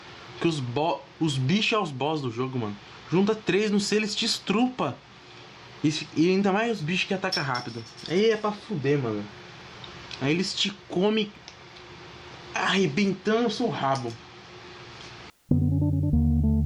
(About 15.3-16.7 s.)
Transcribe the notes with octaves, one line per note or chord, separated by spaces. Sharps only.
F#2 D3 B3
B3
C#4
D4
C#4
D4
D#2 D3 A#3
A3